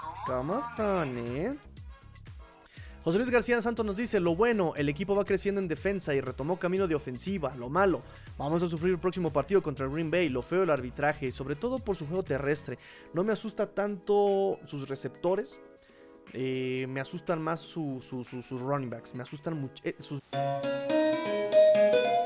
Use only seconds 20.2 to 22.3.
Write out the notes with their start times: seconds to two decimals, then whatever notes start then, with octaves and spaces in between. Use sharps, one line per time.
20.33 C#3
20.63 C#4
20.89 D#4
21.13 E4
21.25 G#3
21.52 D#5
21.75 G#3
21.93 B4
22.04 F5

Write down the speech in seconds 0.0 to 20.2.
¿Cómo están, eh? José Luis García Santos nos dice, lo bueno, el equipo va creciendo en defensa y retomó camino de ofensiva, lo malo, vamos a sufrir el próximo partido contra el Green Bay, lo feo el arbitraje, sobre todo por su juego terrestre. No me asusta tanto sus receptores, eh, me asustan más su- su- su- sus running backs, me asustan mucho, eh, sus